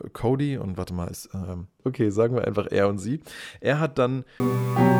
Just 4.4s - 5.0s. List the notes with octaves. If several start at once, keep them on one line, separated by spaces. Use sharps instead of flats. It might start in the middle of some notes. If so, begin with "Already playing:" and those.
Already playing: B2 G3 B3
B2 F#3 G4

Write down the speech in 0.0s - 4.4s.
Cody und warte mal, ist, äh, okay, sagen wir einfach er und sie. Er hat dann